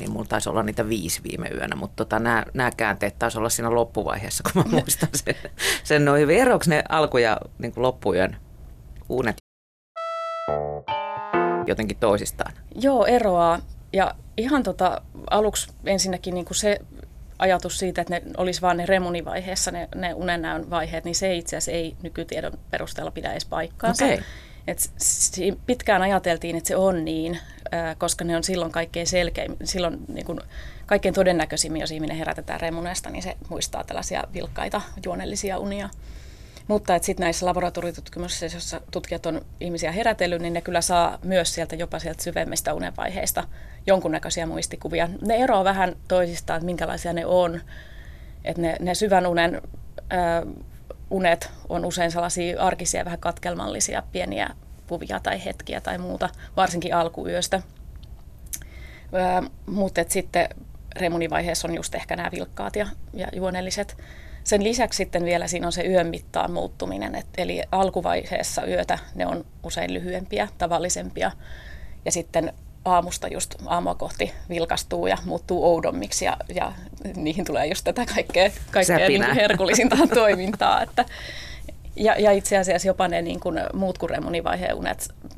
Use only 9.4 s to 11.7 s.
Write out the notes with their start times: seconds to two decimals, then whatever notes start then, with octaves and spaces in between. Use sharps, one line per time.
9.97 E5
10.48 D2
10.88 G#3 D5 G5 A5
11.33 F3 B3 F4 A4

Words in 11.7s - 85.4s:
jotenkin toisistaan? Joo, eroaa. Ja ihan tota, aluksi ensinnäkin niin kuin se ajatus siitä, että ne olisi vain ne remunivaiheessa ne, ne unennäön vaiheet, niin se itse asiassa ei nykytiedon perusteella pidä edes paikkaansa. Okay. Et pitkään ajateltiin, että se on niin, koska ne on silloin kaikkein selkein, silloin niin kun kaikkein todennäköisimmin, jos ihminen herätetään remunesta, niin se muistaa tällaisia vilkkaita juonellisia unia. Mutta sitten näissä laboratoriotutkimuksissa, joissa tutkijat on ihmisiä herätellyt, niin ne kyllä saa myös sieltä jopa sieltä syvemmistä unenvaiheista jonkunnäköisiä muistikuvia. Ne eroavat vähän toisistaan, että minkälaisia ne on. Että ne, ne syvän unen unet on usein sellaisia arkisia, vähän katkelmallisia, pieniä puvia tai hetkiä tai muuta, varsinkin alkuyöstä. Mutta sitten remunivaiheessa on just ehkä nämä vilkkaat ja, ja juonelliset. Sen lisäksi sitten vielä siinä on se yön mittaan muuttuminen, et, eli alkuvaiheessa yötä ne on usein lyhyempiä, tavallisempia, ja sitten aamusta just aamua kohti vilkastuu ja muuttuu oudommiksi ja, ja niihin tulee just tätä kaikkea, kaikkea niin herkullisinta toimintaa. Että, ja, ja itse asiassa jopa ne niin kuin muut kuin remunivaiheen unet